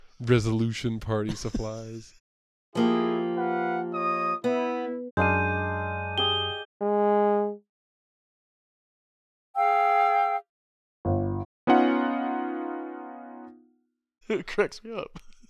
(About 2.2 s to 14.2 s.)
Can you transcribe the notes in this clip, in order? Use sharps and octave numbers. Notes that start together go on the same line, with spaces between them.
F3 A#3 E4 G4 G#4
B4 F5 F#5
C#5 D#5 D#6
B3 E4
F#2 G#3 D4 F5 G6 D#7
G4 G#4 D#6 G7
G#3
G#4 F5 G5 E6
G1
B3 C#4 D#4 F4 F#5